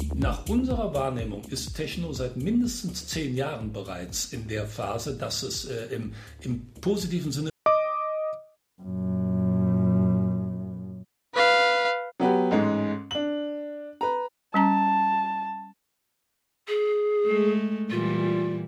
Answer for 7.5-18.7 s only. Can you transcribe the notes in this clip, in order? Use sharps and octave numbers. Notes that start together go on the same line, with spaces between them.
D#5 D6
F#2 A#2
B4 F5
F#3 B3 G4 B4
A1 G#2 G#3
D4 F#7
B4 A#5
G3 C#4 A5 A#5
G#4
G#3 A3
A#2 E3 G3 F4